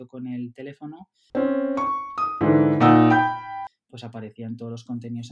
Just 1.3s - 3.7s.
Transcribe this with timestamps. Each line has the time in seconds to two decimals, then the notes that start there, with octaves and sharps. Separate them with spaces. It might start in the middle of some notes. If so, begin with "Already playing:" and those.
1.35 C4 C#4
1.77 C#6
2.18 D#6
2.41 G#2 D3 E3
2.80 A#2 D#4 F#5 E6
3.10 G5 B5 G6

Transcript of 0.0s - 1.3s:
o con el teléfono,